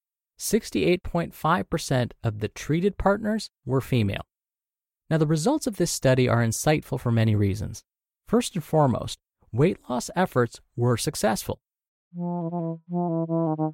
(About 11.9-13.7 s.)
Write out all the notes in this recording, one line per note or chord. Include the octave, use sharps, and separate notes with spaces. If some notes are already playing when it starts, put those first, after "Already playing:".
F3
E3
F3
E3
F3
E3
E3
D#3
D#3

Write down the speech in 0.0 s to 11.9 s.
68.5% of the treated partners were female. Now, the results of this study are insightful for many reasons. First and foremost, weight loss efforts were successful.